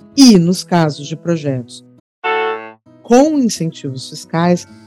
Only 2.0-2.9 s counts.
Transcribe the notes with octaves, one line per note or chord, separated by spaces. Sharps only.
A2 F#4 A4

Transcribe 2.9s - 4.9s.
com incentivos fiscais